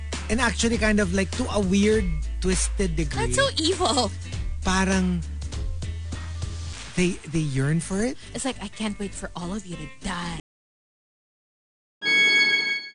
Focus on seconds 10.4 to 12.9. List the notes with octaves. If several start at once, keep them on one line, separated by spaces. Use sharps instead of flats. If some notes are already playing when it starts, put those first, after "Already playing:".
G#6 C#7